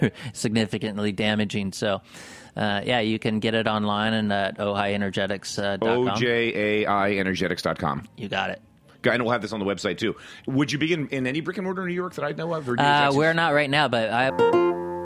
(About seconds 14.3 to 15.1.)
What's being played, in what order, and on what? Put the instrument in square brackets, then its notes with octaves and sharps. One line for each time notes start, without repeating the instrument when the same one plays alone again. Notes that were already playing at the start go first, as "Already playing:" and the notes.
Already playing: [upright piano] F2 F3
[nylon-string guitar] A#4
F4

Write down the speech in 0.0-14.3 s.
significantly damaging. So, uh, yeah, you can get it online and at ojaienergetics.com. OJAI energetics.com. You got it. And we'll have this on the website too. Would you be in, in any brick and mortar in New York that I know of? Uh, we're not right now, but I Okay.